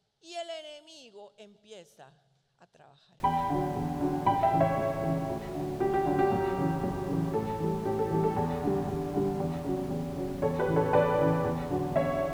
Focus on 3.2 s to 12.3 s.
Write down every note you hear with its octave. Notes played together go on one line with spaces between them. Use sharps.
E2 G5 B5
D3 F#3
E2
D3 F#3
C#2 G5 B5
E5 G5
C#3 E3
C#5 E5
C#2
C#3 E3
D2
D3 F#3
D2 G4
G4
D3 F#3
G4
F#2
C#3 E3
F#2
C#3 E3
A2 A4
E3 G3
A2 G4
A4
E3 G3
A4
E2
D3 G3
E2
D3 G3
E2
C#3 F#3
E2
C#3 F#3
E2 A4 C#5
G4 B4
C#3 E3
A4 C#5
E2 B4 D5
C#3 E3
E2
D3 F#3
E2 C#5 E5